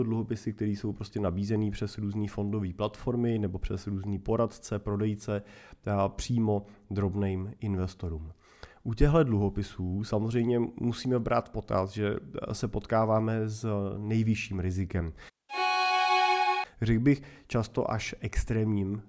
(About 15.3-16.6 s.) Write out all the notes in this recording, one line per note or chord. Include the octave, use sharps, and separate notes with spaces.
F#4 G#5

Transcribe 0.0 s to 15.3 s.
dluhopisy, které jsou prostě nabízený přes různé fondové platformy nebo přes různý poradce, prodejce přímo drobným investorům. U těchto dluhopisů samozřejmě musíme brát potaz, že se potkáváme s nejvyšším rizikem.